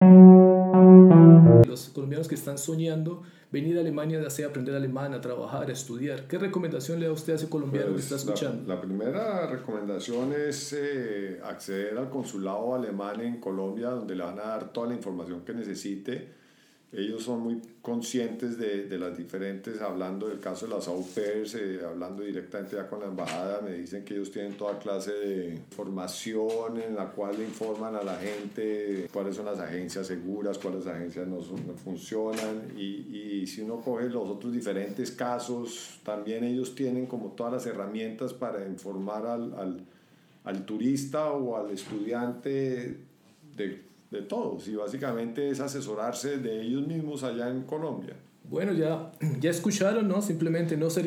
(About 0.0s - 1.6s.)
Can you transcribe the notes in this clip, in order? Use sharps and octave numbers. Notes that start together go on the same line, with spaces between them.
F#3
F#3
E3
A#2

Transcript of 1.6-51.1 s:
los colombianos que están soñando venir a Alemania, ya sea aprender alemán, a trabajar, a estudiar? ¿Qué recomendación le da usted a ese colombiano que está pues, escuchando? La, primera recomendación es eh, acceder al consulado alemán en Colombia, donde le van a dar toda la información que necesite ellos son muy conscientes de, de, las diferentes, hablando del caso de las au pairs, eh, hablando directamente ya con la embajada, me dicen que ellos tienen toda clase de formación en la cual le informan a la gente cuáles son las agencias seguras, cuáles agencias no, no funcionan. Y, y, si uno coge los otros diferentes casos, también ellos tienen como todas las herramientas para informar al, al, al turista o al estudiante de de todos y básicamente es asesorarse de ellos mismos allá en Colombia. Bueno, ya, ya escucharon, ¿no? Simplemente no ser